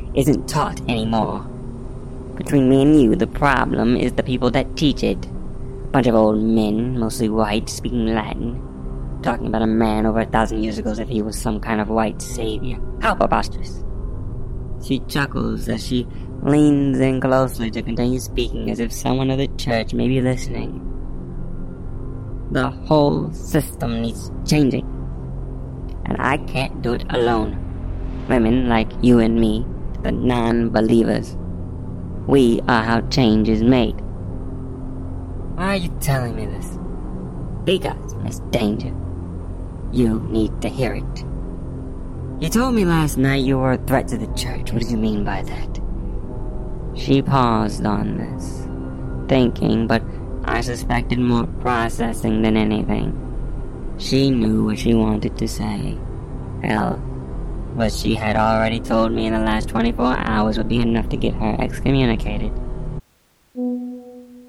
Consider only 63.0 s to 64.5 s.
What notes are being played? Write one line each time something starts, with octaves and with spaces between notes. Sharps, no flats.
B3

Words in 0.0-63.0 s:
isn't taught anymore. Between me and you, the problem is the people that teach it. A bunch of old men, mostly white, speaking Latin talking about a man over a thousand years ago as if he was some kind of white savior. How preposterous. She chuckles as she leans in closely to continue speaking as if someone of the church may be listening. The whole system needs changing. And I can't do it alone. Women like you and me, the non believers, we are how change is made. Why are you telling me this? Because, Miss Danger, you need to hear it. You told me last night you were a threat to the church. What do you mean by that? She paused on this, thinking, but I suspected more processing than anything. She knew what she wanted to say. Hell, what she had already told me in the last 24 hours would be enough to get her excommunicated.